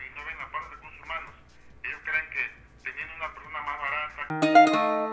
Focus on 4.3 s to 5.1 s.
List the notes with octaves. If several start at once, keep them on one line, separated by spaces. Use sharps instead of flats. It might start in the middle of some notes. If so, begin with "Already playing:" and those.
Already playing: D#3
D#4 D#5
F5
D#5
A3